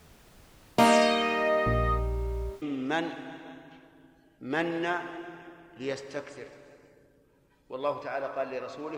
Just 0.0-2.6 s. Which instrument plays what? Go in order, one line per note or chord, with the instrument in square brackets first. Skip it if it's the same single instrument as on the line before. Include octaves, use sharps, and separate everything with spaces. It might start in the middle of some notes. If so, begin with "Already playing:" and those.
[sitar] G3 D#4 [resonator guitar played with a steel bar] A#3 [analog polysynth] D#5
[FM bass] A#1